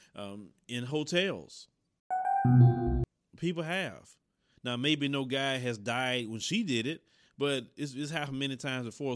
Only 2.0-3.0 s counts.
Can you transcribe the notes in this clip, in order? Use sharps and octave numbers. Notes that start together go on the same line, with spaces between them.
F#5
G5
B2
F4
B1